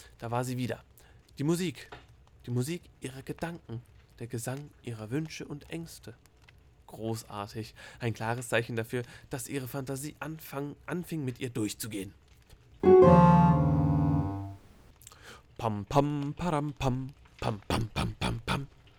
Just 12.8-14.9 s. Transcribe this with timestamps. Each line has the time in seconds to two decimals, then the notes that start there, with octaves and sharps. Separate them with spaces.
12.83 F#4 G#4
13.02 D#2 C#3 F3 C5
13.51 G2